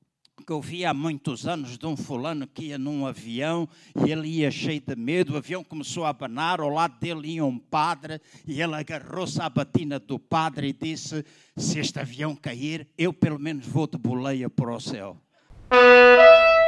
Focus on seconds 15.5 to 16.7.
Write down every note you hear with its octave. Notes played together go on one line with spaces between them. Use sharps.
B3
E5